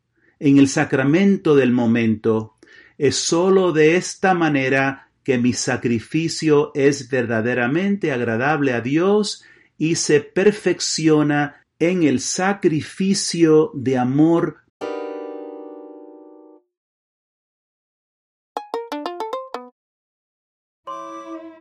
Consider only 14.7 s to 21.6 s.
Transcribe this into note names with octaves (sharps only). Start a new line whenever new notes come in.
D4 D#4 F#4 G4 A#4 B4
G#5
A#4
D4
F4
A4
C5
B3
E4 C#5 C6 D6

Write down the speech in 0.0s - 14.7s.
en el sacramento del momento. Es sólo de esta manera que mi sacrificio es verdaderamente agradable a Dios y se perfecciona en el sacrificio de amor